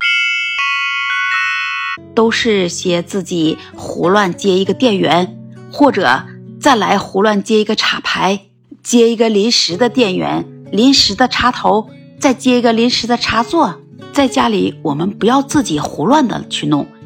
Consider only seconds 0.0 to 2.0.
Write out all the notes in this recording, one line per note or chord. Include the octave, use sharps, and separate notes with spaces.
F6 C7 C#7 E7 F#7
C#6 B6 D#7 F7
F#6
E6 F#6 A#6 E7